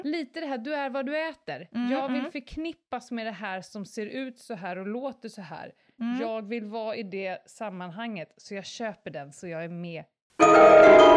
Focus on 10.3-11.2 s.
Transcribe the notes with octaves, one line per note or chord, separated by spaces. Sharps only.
E4 G#4 A4 D#5 F5 D#6
A#4 B4 D#5 E5 G5
G#4 D5 D#5
D4 F#4 G4 E5 F#5
F4 A4 C#6 D#6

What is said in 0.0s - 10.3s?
Lite det här, du är vad du äter. Mm, jag vill mm. förknippas med det här som ser ut så här och låter så här. Mm. Jag vill vara i det sammanhanget, så jag köper den så jag är med